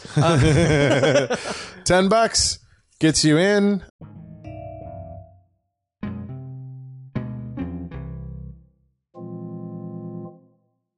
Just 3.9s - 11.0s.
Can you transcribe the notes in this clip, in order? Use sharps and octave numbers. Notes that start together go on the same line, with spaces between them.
G#2 D3 D#3
E1 A2 D#3 E3 G#3
C2 G2 B2 D#4 D5 E5 F5
E2 D3
F#2
F#2 B2 G#3
C3
D2 B2 G#3
E2 F3 C4 C#4
C2 E3
A#2 E3 F3 G#3 C4 F4